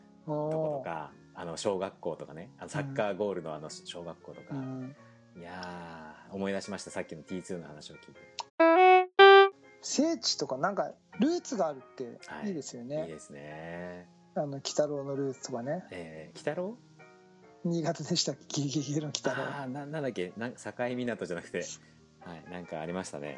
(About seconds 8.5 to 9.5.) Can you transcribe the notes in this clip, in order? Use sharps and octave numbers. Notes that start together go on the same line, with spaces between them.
E4
F#4
G4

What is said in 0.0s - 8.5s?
とことかあの小学校とかね。あのサッカーゴールのあの小学校とか、うん。いやー思い出しましたさっきの T2 の話を聞いて。